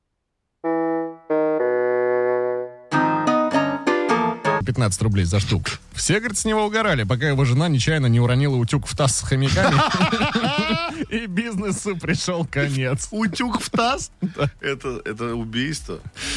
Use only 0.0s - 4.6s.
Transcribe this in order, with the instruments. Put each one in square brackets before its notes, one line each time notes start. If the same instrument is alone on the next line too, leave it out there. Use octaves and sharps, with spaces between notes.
[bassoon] E3
D#3
B2
[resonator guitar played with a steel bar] G#2 D#3 F3 C4 D#4
B3 D#4 D#5
G2 D3 C#4 D#5 A#5
D4 F4 G4 B4
E2 F3 A#3 A4
A2 D#3 G#3 A4 C#5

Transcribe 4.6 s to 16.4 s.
15 рублей за штуку. Все, говорит, с него угорали, пока его жена нечаянно не уронила утюг в таз с хомяками. И бизнесу пришел конец. Утюг в таз? Это, это убийство.